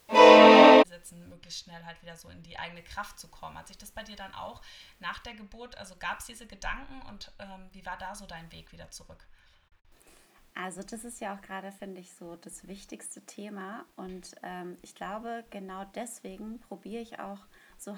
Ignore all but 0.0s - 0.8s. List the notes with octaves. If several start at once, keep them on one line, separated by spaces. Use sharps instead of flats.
A3 C4 D#4 B4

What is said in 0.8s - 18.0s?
setzen, möglichst schnell halt wieder so in die eigene Kraft zu kommen. Hat sich das bei dir dann auch nach der Geburt, also gab es diese Gedanken und ähm, wie war da so dein Weg wieder zurück? Also das ist ja auch gerade, finde ich, so das wichtigste Thema. Und ähm, ich glaube, genau deswegen probiere ich auch so